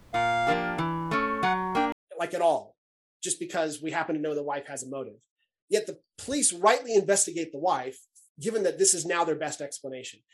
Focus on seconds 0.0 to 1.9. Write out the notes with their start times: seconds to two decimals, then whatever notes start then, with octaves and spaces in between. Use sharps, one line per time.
0.14 A#2 F5
0.47 F3 A#3 D4 G4
0.78 E3
1.11 A3 C#4
1.43 F#3 F#5
1.75 A#3 D4 G5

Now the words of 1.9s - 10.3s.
like at all, just because we happen to know the wife has a motive. Yet the police rightly investigate the wife, given that this is now their best explanation.